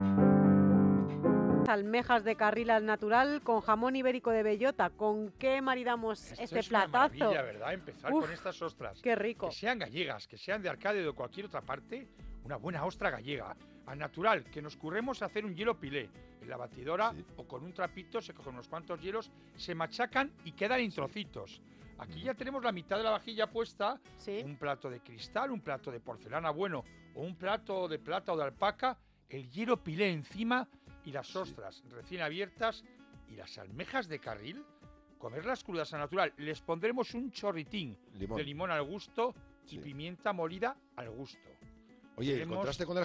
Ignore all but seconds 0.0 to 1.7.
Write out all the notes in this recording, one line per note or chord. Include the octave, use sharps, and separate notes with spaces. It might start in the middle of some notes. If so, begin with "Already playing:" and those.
Already playing: G2
D3 G3 C4
G2
D3 G3 C4
D3
F3 G#3 C4 F4
D3